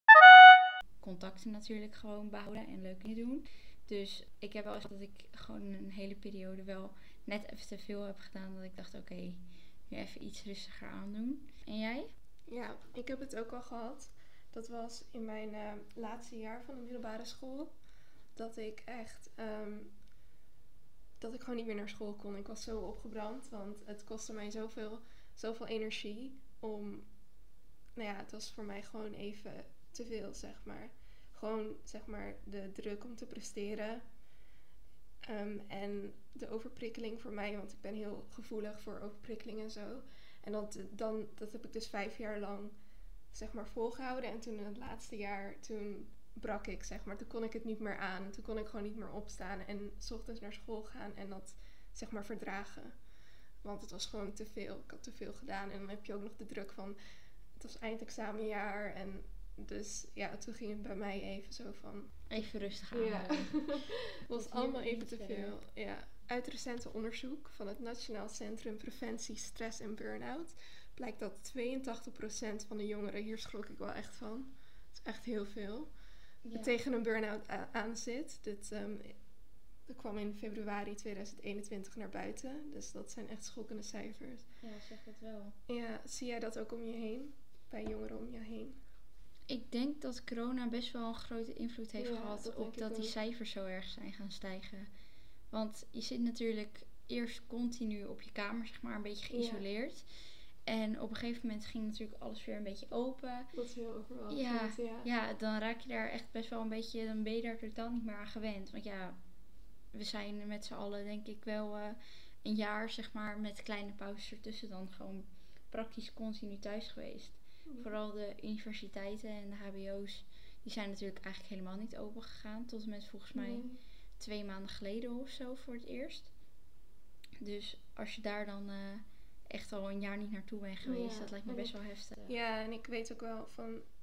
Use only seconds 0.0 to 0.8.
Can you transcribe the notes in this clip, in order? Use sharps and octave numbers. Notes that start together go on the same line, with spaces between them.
A5
D#5
F#5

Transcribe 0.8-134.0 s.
contacten natuurlijk gewoon behouden en leuk dingen doen. Dus ik heb wel eens dat ik gewoon een hele periode wel net even te veel heb gedaan. Dat ik dacht, oké, nu even iets rustiger aandoen. En jij? Ja, ik heb het ook al gehad. Dat was in mijn eh, laatste jaar van de middelbare school. Dat ik echt. ehm, dat ik gewoon niet meer naar school kon. Ik was zo opgebrand, want het kostte mij zoveel, zoveel energie om. Nou ja, het was voor mij gewoon even te veel, zeg maar. Gewoon, zeg maar, de druk om te presteren. Ehm, en de overprikkeling voor mij, want ik ben heel gevoelig voor overprikkeling en zo. En dat, dan, dat heb ik dus vijf jaar lang zeg maar volgehouden. En toen in het laatste jaar, toen brak ik zeg maar. Toen kon ik het niet meer aan. Toen kon ik gewoon niet meer opstaan en s ochtends naar school gaan en dat zeg maar verdragen. Want het was gewoon te veel. Ik had te veel gedaan. En dan heb je ook nog de druk van, het was eindexamenjaar. En dus ja, toen ging het bij mij even zo van, Even rustig aan. ja. Het was allemaal even te veel. Ja. Uit recente onderzoek van het Nationaal Centrum Preventie Stress en Burn-out blijkt dat 82% van de jongeren, hier schrok ik wel echt van, het is echt heel veel, Ja. tegen een burn-out aan zit. Dit ehm, dat kwam in februari 2021 naar buiten, dus dat zijn echt schokkende cijfers. Ja, zeg het wel. Ja, zie jij dat ook om je heen? Bij jongeren om je heen? Ik denk dat corona best wel een grote invloed heeft Ja, gehad dat op dat die cijfers zo erg zijn gaan stijgen. Want je zit natuurlijk eerst continu op je kamer, zeg maar, een beetje geïsoleerd. En op een gegeven moment ging natuurlijk alles weer een beetje open. Dat is heel overal. Ja, Ja, dan raak je daar echt best wel een beetje, dan ben je daar totaal niet meer aan gewend. Want ja, we zijn met z'n allen denk ik wel eh, een jaar, zeg maar, met kleine pauzes ertussen dan gewoon praktisch continu thuis geweest. Vooral de universiteiten en de hbo's, die zijn natuurlijk eigenlijk helemaal niet open gegaan. Tot en met volgens mij Nee. twee maanden geleden of zo voor het eerst. Dus als je daar dan eh, echt al een jaar niet naartoe bent geweest, Ja, dat lijkt me best wel heftig. Ja, en ik weet ook wel van